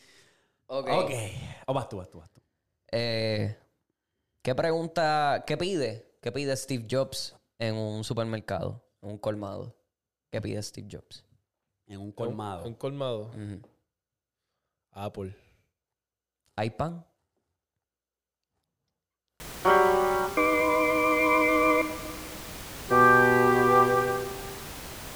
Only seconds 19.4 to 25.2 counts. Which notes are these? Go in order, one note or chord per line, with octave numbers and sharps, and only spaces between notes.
F#3 G3 G4
D#4 B4 C6 D6
B2 G4